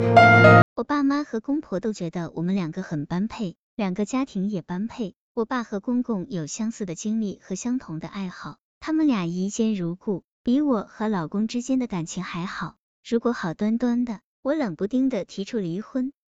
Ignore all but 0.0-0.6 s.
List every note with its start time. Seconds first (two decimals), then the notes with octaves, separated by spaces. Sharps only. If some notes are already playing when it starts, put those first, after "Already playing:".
Already playing: A2 F3 A#3
0.17 F5
0.44 D#5